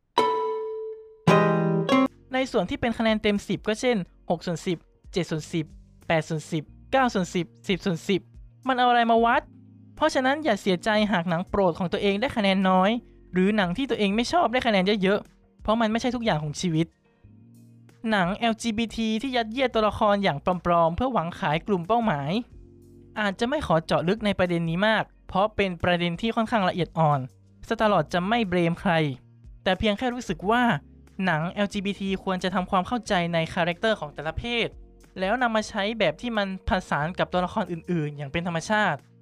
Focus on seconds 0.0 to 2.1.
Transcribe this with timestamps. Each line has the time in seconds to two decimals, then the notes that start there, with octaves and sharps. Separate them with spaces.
0.18 A4 B5
1.27 E3 G3 G#3 G4 C#5 D#5
1.89 C4 C#5